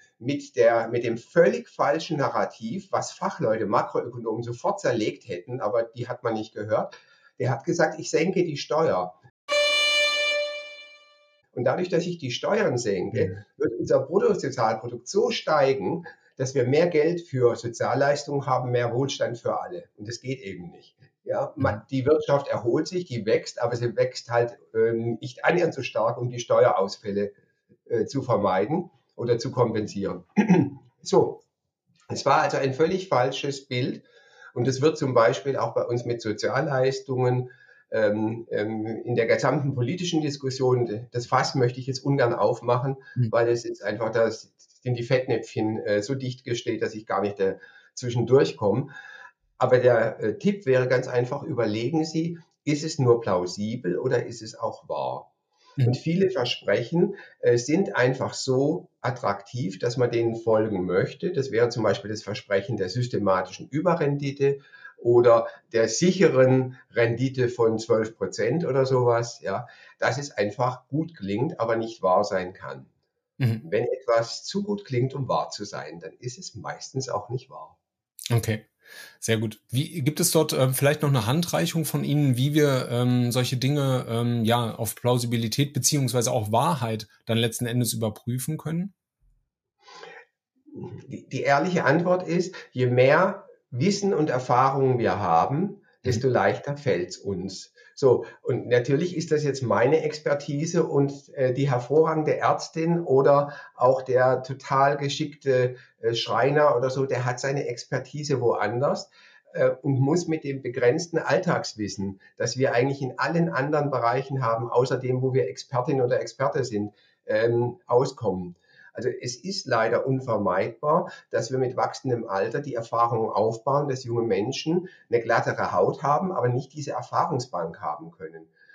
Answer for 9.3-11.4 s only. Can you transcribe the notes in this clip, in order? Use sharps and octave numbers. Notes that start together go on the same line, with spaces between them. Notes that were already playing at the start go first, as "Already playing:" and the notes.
D5